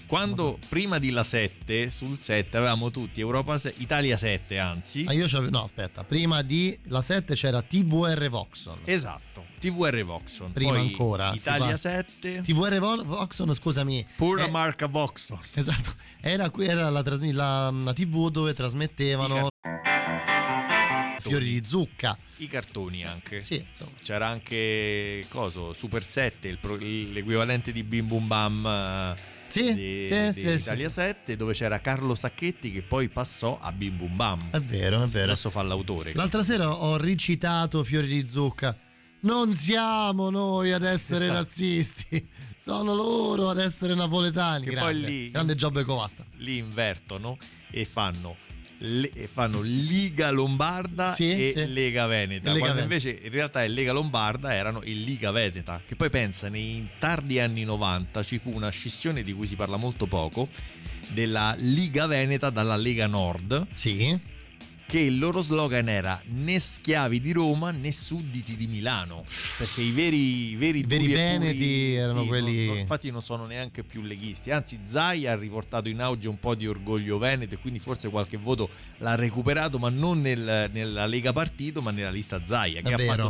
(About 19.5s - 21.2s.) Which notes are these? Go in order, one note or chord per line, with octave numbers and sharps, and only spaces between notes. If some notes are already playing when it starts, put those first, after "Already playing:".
E2
D3 G3 C4
E2
D3 G3 C4
C3
F3 A3 E4
C3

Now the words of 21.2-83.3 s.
Fiori di zucca. I cartoni anche. Sì, insomma. C'era anche coso, Super 7, il pro- l'equivalente di Bim Bum Bam eh, Sì, di, sì, di sì, Italia sì, 7, dove c'era Carlo Sacchetti che poi passò a Bim Bum Bam. È vero, è vero. Adesso fa l'autore. L'altra sera ho ricitato Fiori di zucca. Non siamo noi ad essere Esatto. nazisti, sono loro ad essere napoletani. Che grande, poi lì- grande Giobbe Covatta. Li invertono e fanno, le- fanno Liga Lombarda Sì, e sì. Lega Veneta. Lega quando Veneta. invece in realtà il Lega Lombarda erano il Liga Veneta. Che poi pensa, nei tardi anni 90 ci fu una scissione di cui si parla molto poco della Liga Veneta dalla Lega Nord. Sì. Che il loro slogan era né schiavi di Roma né sudditi di Milano. Perché i veri, i veri, I veri e puri- veneti erano sì, quelli- non- infatti non sono neanche più leghisti. Anzi, Zai ha riportato in auge un po' di orgoglio veneto e quindi forse qualche voto l'ha recuperato, ma non nel- nella Lega Partito, ma nella lista Zaia, che ha fatto